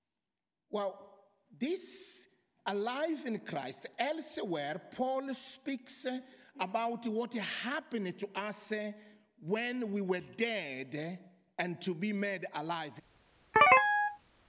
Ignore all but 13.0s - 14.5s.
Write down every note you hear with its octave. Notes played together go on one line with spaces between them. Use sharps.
A4
D5
F#5
C5
G#5